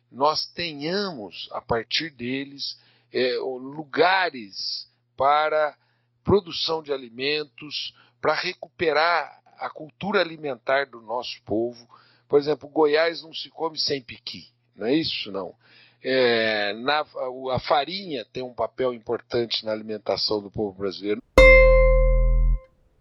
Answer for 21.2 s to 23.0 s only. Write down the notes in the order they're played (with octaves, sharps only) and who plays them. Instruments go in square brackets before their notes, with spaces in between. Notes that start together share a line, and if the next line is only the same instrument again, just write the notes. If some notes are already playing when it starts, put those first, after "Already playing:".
[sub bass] E1 [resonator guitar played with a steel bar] C5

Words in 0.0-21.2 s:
nós tenhamos, a partir deles, é, lugares para produção de alimentos, para recuperar a cultura alimentar do nosso povo. Por exemplo, Goiás não se come sem piqui, não é isso? Não. É, na, a farinha tem um papel importante na alimentação do povo brasileiro.